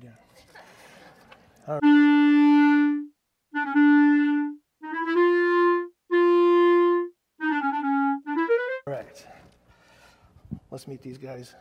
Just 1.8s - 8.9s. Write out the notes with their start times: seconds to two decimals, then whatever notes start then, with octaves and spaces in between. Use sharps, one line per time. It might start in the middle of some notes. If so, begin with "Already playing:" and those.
1.83 D4
3.54 D4
3.64 C#4
3.73 D4
4.83 D#4
4.93 E4
5.05 E4
5.14 F4
6.11 F4
7.40 D#4
7.50 D4
7.61 C#4
7.71 D4
7.82 C#4
8.26 D4
8.36 E4
8.48 A#4
8.57 B4
8.68 C5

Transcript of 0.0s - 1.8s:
to do. All